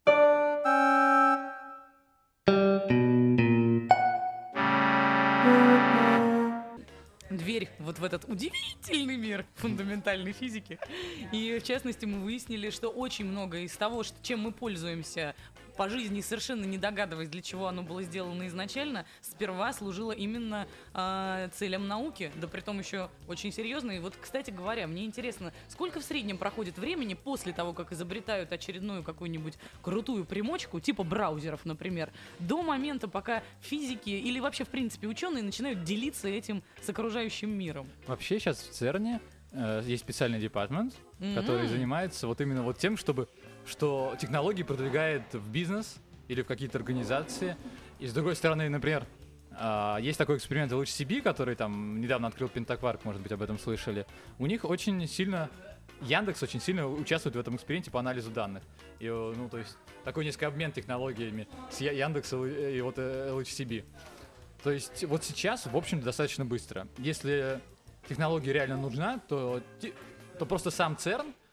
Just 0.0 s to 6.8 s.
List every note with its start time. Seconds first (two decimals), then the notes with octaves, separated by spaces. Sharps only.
0.07 D4 D5
0.65 C#4 G5 E6
2.48 G3
2.90 B2
3.38 A#2
3.91 F#5
4.55 A2 C#3 G3
5.42 B3
5.92 A#3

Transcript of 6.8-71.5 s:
дверь вот в этот удивительный мир фундаментальной физики. И в частности мы выяснили, что очень много из того, что- чем мы пользуемся по жизни, совершенно не догадываясь, для чего оно было сделано изначально, сперва служило именно а, целям науки, да при том еще очень серьезно. И вот, кстати говоря, мне интересно, сколько в среднем проходит времени после того, как изобретают очередную какую-нибудь крутую примочку, типа браузеров, например, до момента, пока физики или вообще, в принципе, ученые начинают делиться этим с окружающим миром. Вообще сейчас в ЦЕРНе э, есть специальный департамент, Мгм. который занимается вот именно вот тем, чтобы что технологии продвигает в бизнес или в какие-то организации. И с другой стороны, например, а, есть такой эксперимент LHCb, который там недавно открыл Пентакварк, может быть, об этом слышали. У них очень сильно Яндекс очень сильно участвует в этом эксперименте по анализу данных. И, э, ну, то есть, такой несколько обмен технологиями с Яндексом и вот э, LHCb. То есть, вот сейчас, в общем, достаточно быстро. Если технология реально нужна, то, то просто сам ЦЕРН